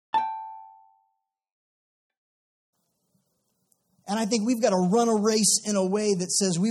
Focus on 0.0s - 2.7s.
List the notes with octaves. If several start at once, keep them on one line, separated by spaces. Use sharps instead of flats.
G5 A5